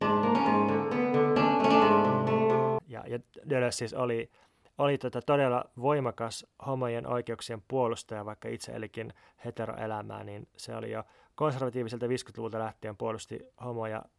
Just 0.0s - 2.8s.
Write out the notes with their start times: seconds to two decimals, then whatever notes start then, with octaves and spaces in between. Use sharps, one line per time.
0.01 G#2 D4
0.23 A#3
0.35 C#4
0.46 G#2
0.68 D3
0.91 B3
1.14 D3
1.36 C#4 D4
1.60 A3 C#4
1.70 D4
1.82 G#2
2.05 C3
2.27 A3
2.50 C3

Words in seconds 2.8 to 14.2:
Ja, ja Deleuze siis oli, oli tota todella voimakas homojen oikeuksien puolustaja, vaikka itse elikin heteroelämää, niin se oli jo konservatiiviselta 50-luvulta lähtien puolusti homoja